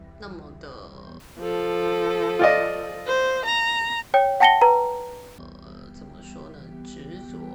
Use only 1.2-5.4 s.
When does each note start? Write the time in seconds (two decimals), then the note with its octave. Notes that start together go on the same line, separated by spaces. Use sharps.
1.39 F3 A4
2.39 F4 D5 D#5
3.07 C5
3.46 A#5
4.14 C#5 G5
4.40 F#5 G5 A5 A#6 C#7 G7
4.61 B4 A#5